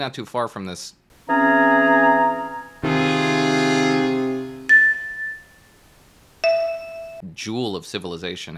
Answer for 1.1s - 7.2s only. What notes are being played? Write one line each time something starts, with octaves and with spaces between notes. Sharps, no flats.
E3 C4 C#4 G#4 A#5
C3 D#3 A3 F4 G#4
A6
E5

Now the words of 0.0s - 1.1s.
not too far from this